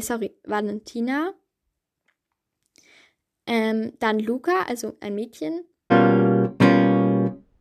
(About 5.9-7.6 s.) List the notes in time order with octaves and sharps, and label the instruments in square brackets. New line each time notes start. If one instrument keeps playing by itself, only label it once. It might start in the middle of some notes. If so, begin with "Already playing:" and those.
Already playing: [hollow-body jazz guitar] B2 G3 A#3 C#4 F4
B2 G3 A#3 C#4 F4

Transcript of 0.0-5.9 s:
sorry, Valentina. Ähm, dann Luca, also ein Mädchen.